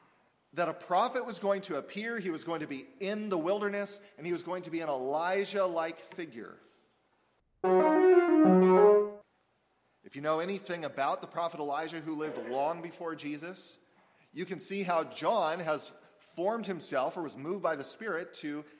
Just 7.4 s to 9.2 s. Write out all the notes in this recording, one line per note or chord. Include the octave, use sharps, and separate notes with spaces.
F#3
D#4
F#4
F4
D#4
F#3
F#3
G#3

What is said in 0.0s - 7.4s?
That a prophet was going to appear, he was going to be in the wilderness, and he was going to be an Elijah like figure.